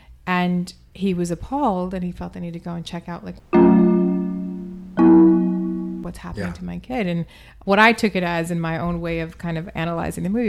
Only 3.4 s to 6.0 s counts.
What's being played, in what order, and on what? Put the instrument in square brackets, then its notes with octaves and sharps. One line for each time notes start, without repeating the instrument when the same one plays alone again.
[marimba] F#3 A3 C#4 F4
F#3 B3 E4